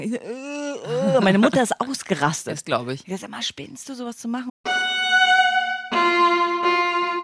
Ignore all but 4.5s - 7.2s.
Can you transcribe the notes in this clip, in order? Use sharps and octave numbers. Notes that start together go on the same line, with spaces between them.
F#5
F4
F4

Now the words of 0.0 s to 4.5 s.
Ich, meine Mutter ist ausgerastet. Das glaube ich. Ich sag mal, spinnst du sowas zu machen?